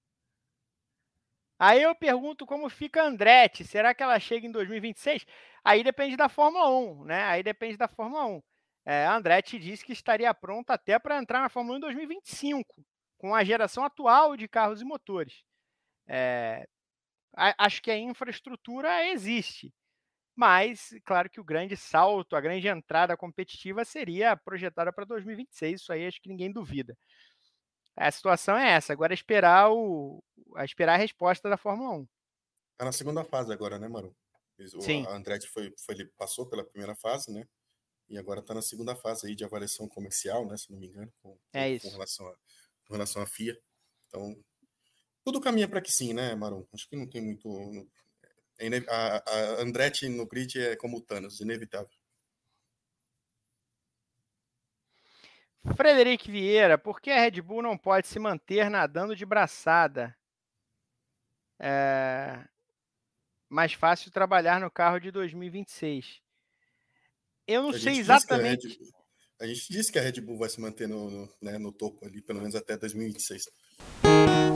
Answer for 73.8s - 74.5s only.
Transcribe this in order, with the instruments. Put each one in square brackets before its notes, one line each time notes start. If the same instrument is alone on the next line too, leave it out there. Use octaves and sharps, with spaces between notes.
[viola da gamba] D#3 [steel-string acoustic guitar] G#4
[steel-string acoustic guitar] F#4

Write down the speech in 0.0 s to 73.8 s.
Aí eu pergunto como fica a Andretti. Será que ela chega em 2026? Aí depende da Fórmula 1, né? Aí depende da Fórmula 1. É, a Andretti disse que estaria pronta até para entrar na Fórmula 1 em 2025, com a geração atual de carros e motores. É, acho que a infraestrutura existe, mas claro que o grande salto, a grande entrada competitiva seria projetada para 2026. Isso aí acho que ninguém duvida. A situação é essa. Agora é esperar o, a esperar a resposta da Fórmula 1. Tá na segunda fase agora, né, Manu? O, Sim. A Andretti foi, foi, ele passou pela primeira fase, né? E agora está na segunda fase aí de avaliação comercial, né? Se não me engano, com, é isso. com relação a, com relação à FIA. Então, tudo caminha para que sim, né, Marum? Acho que não tem muito. É a, a Andretti no grid é como o Thanos, inevitável. Frederic Vieira, por que a Red Bull não pode se manter nadando de braçada? É mais fácil trabalhar no carro de 2026. Eu não sei exatamente. A, gente disse que a Red Bull vai se manter no, no, né, no topo ali, pelo menos até 2026.